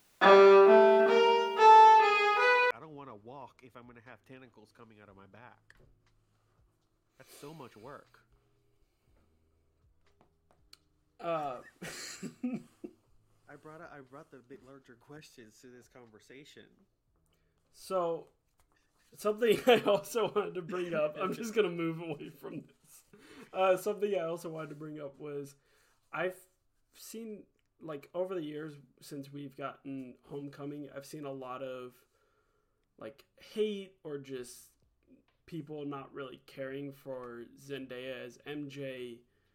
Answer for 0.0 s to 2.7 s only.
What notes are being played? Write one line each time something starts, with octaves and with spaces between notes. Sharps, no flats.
G3
A3
A#4
A4
G#4
B4